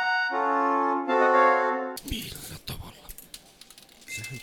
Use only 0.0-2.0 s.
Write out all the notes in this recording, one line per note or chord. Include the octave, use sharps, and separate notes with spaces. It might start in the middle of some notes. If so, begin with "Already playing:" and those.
Already playing: F#5 A#5
C#4 F4 A4
C4 F#4 A4 F5 A5
D#5 F#5
C#5 F5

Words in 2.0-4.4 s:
Millä tavalla? Sähän